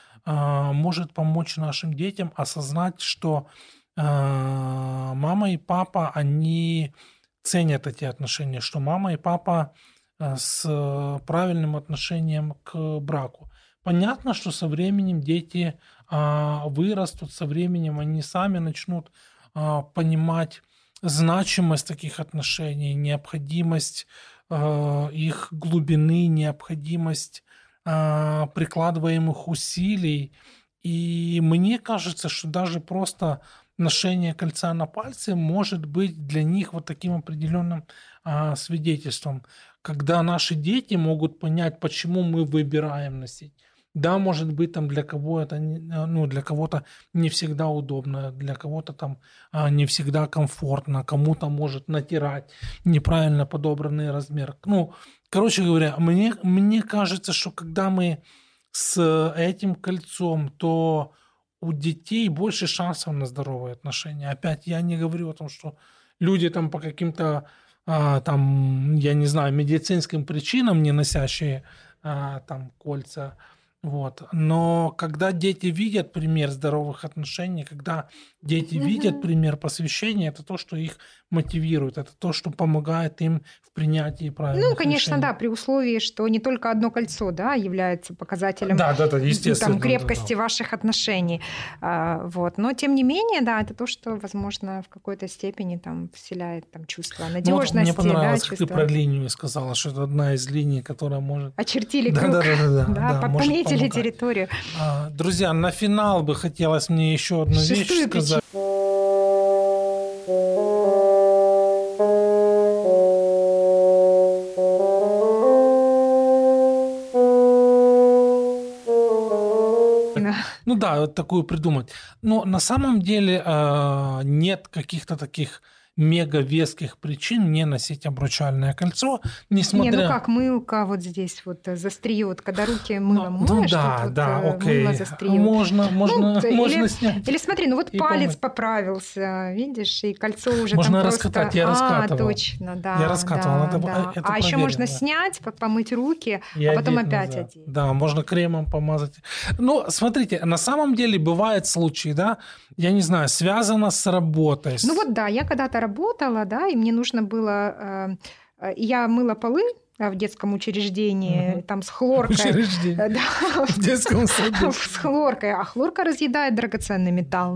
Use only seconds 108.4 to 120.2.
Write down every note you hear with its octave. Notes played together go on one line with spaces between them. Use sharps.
G3
F#3
G#3
G3
G#3
F#3
F#3
G3
G#3
A3
C4
B3
A#3
A3
G#3
A3
A#3